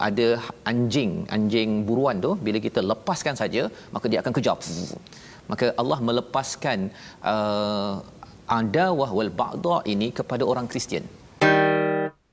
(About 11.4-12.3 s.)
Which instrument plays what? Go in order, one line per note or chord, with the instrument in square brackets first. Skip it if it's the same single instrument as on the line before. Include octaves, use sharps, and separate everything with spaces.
[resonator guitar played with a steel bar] D#3 G3